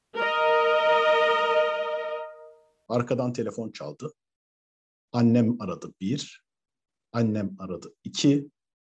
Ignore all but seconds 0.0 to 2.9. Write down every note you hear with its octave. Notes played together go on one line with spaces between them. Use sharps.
A#4 D#5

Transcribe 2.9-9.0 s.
Arkadan telefon çaldı. Annem aradı bir. Annem aradı iki.